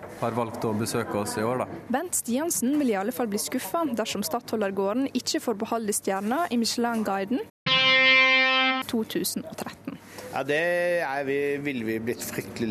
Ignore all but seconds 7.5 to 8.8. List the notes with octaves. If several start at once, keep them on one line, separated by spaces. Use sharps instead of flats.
C4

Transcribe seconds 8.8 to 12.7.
2013. Ja, Det er vi, ville vi blitt fryktelig